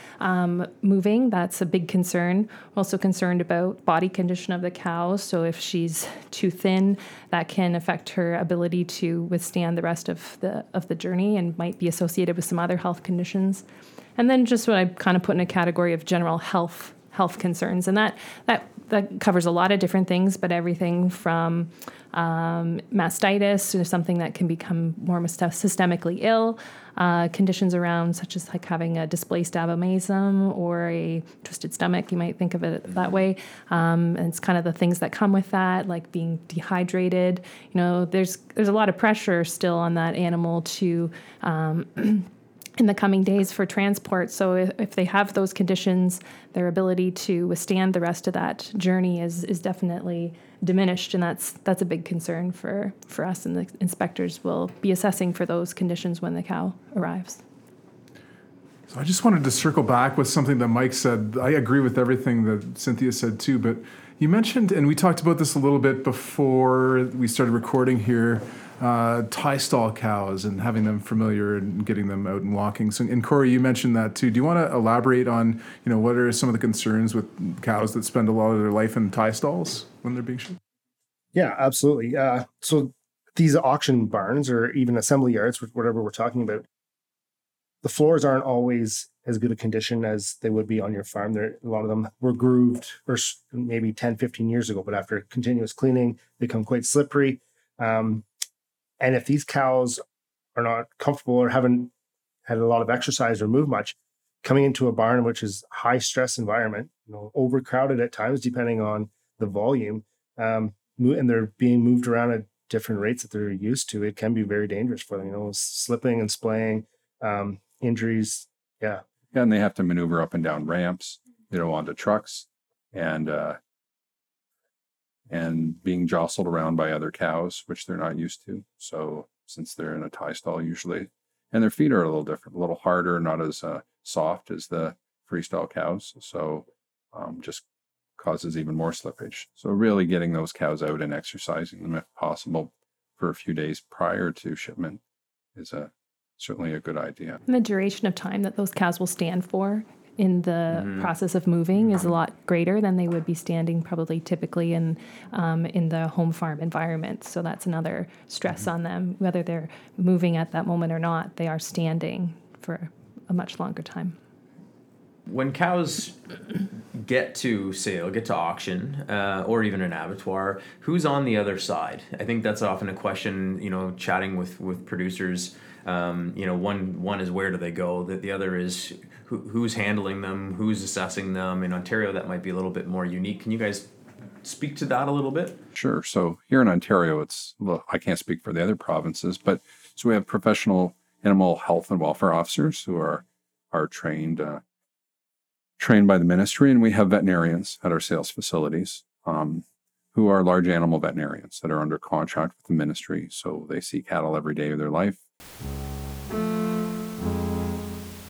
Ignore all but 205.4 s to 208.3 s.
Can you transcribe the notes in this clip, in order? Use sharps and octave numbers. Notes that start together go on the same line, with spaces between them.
C#2
F3 A3
F2 G#3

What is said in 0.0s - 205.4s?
um, moving. That's a big concern. Also concerned about body condition of the cow. So if she's too thin, that can affect her ability to withstand the rest of the of the journey and might be associated with some other health conditions. And then just what I kind of put in a category of general health health concerns, and that that that covers a lot of different things, but everything from um, mastitis to something that can become more systemically ill, uh, conditions around such as like having a displaced abomasum or a twisted stomach. You might think of it that way. Um, and it's kind of the things that come with that, like being dehydrated. You know, there's there's a lot of pressure still on that animal to um, in the coming days for transport. So if, if, they have those conditions, their ability to withstand the rest of that journey is is definitely diminished, and that's that's a big concern for for us. And the inspectors will be assessing for those conditions when the cow arrives. So I just wanted to circle back with something that Mike said. I agree with everything that Cynthia said too, but you mentioned, and we talked about this a little bit before we started recording here uh, tie stall cows and having them familiar and getting them out and walking. So, and Corey, you mentioned that too. Do you want to elaborate on, you know, what are some of the concerns with cows that spend a lot of their life in tie stalls when they're being shipped? Yeah, absolutely. Uh, so these auction barns or even assembly yards, whatever we're talking about, the floors aren't always as good a condition as they would be on your farm. There, a lot of them were grooved or maybe 10, 15 years ago, but after continuous cleaning, they become quite slippery. Um, and if these cows are not comfortable or haven't had a lot of exercise or move much, coming into a barn which is high stress environment, you know, overcrowded at times depending on the volume, um, and they're being moved around at different rates that they're used to, it can be very dangerous for them. You know, slipping and splaying, um, injuries. Yeah. And they have to maneuver up and down ramps, you know, onto trucks, and uh, and being jostled around by other cows, which they're not used to. So since they're in a tie stall usually, and their feet are a little different, a little harder, not as uh, soft as the free stall cows. So um, just causes even more slippage. So really getting those cows out and exercising them if possible for a few days prior to shipment is a certainly a good idea. And the duration of time that those cows will stand for in the process of moving is a lot greater than they would be standing probably typically in um, in the home farm environment. So that's another stress on them, whether they're moving at that moment or not. They are standing for a much longer time. when cows get to sale, get to auction, uh, or even an abattoir, who's on the other side? I think that's often a question. You know, chatting with with producers. Um, you know, one one is where do they go? That the other is who, who's handling them, who's assessing them. In Ontario, that might be a little bit more unique. Can you guys speak to that a little bit? Sure. So here in Ontario, it's well, I can't speak for the other provinces, but so we have professional animal health and welfare officers who are are trained uh, trained by the ministry, and we have veterinarians at our sales facilities um, who are large animal veterinarians that are under contract with the ministry. So they see cattle every day of their life,